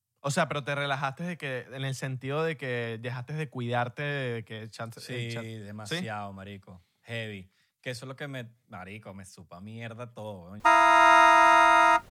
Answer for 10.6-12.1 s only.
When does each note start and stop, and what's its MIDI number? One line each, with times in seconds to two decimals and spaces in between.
10.65 11.96 64
10.65 11.96 77
10.65 11.96 82
10.65 11.96 87